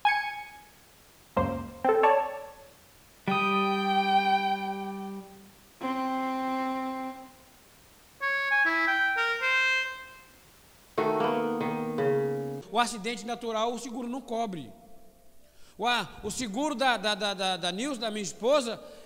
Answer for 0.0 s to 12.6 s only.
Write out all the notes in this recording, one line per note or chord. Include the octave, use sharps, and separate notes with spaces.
G#5 G#6 C#7
C#2 F#2 A#3 C5
C4 A4
C#5 D5 A5
G3 G5 D#6
C4
C#5
G#5
E4
G5
A#4
C5
D#3 A3 F#4
A#3 B3
D#3
C#3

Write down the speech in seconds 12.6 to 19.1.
O acidente natural o seguro não cobre. O, o seguro da, da, da, da, da Nils, da minha esposa,